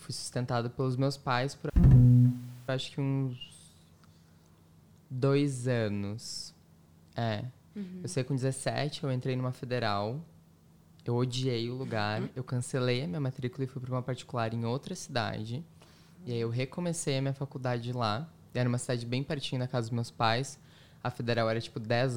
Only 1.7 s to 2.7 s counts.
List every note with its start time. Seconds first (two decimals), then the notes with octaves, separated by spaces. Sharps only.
1.76 F3
1.83 C3
1.91 B2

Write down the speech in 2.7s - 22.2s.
acho que uns dois anos. É. Eu sei que com 17 eu entrei numa federal. Eu odiei o lugar. Eu cancelei a minha matrícula e fui para uma particular em outra cidade. E aí eu recomecei a minha faculdade lá. Era uma cidade bem pertinho da casa dos meus pais. A federal era tipo 10